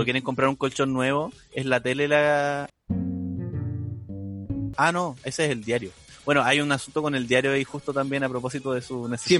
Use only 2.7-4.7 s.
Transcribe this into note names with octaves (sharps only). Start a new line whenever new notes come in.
F#2 F#3 A#3 C4
A#2 F3
F#2 A#2 D3
G2
A1 G#2 C#4